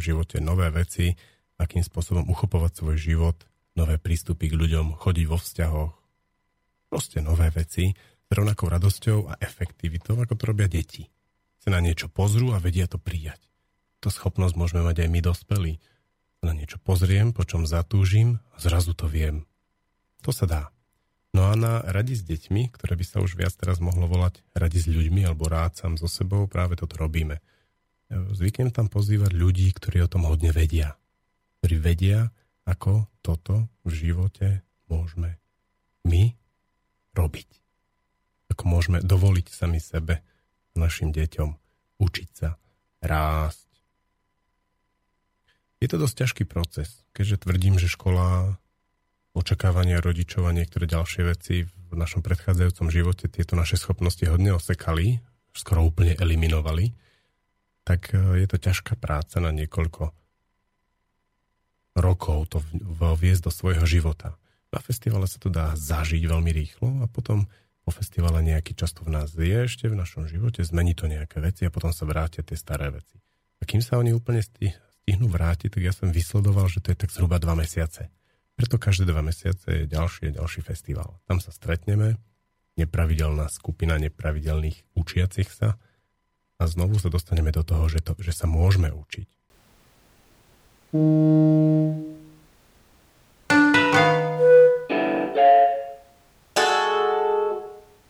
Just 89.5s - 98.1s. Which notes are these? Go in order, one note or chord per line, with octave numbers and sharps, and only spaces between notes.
D#3
D4
B4 E5 A#5
D#3 B3 F5
B4
D3 E3 G3 B3 E4
A4 C#5 F5
G#3 F#4 A4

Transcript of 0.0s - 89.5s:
živote nové veci, akým spôsobom uchopovať svoj život, nové prístupy k ľuďom, chodiť vo vzťahoch. Proste nové veci, rovnakou radosťou a efektivitou, ako to robia deti. Na niečo pozrú a vedia to prijať. To schopnosť môžeme mať aj my dospelí. Na niečo pozriem, po čom zatúžim a zrazu to viem. To sa dá. No a na radi s deťmi, ktoré by sa už viac teraz mohlo volať radi s ľuďmi alebo rád sám so sebou, práve toto robíme. Zvyknem tam pozývať ľudí, ktorí o tom hodne vedia. Ktorí vedia, ako toto v živote môžeme my robiť ako môžeme dovoliť sami sebe, našim deťom, učiť sa, rásť. Je to dosť ťažký proces, keďže tvrdím, že škola, očakávania rodičov a niektoré ďalšie veci v našom predchádzajúcom živote tieto naše schopnosti hodne osekali, skoro úplne eliminovali, tak e, je to ťažká práca na niekoľko rokov to viesť do svojho života. Na festivale sa to dá zažiť veľmi rýchlo a potom po festivale nejaký čas to v nás je ešte v našom živote, zmení to nejaké veci a potom sa vrátia tie staré veci. A kým sa oni úplne stihnú vrátiť, tak ja som vysledoval, že to je tak zhruba dva mesiace. Preto každé dva mesiace je ďalší a ďalší festival. Tam sa stretneme, nepravidelná skupina nepravidelných učiacich sa a znovu sa dostaneme do toho, že, to, že sa môžeme učiť.